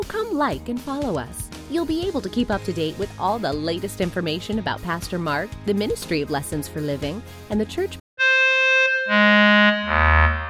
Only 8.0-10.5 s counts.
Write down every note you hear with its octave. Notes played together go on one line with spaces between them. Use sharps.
C5
G#3
D#2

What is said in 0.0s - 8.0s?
come like and follow us. You'll be able to keep up to date with all the latest information about Pastor Mark, the Ministry of Lessons for Living, and the church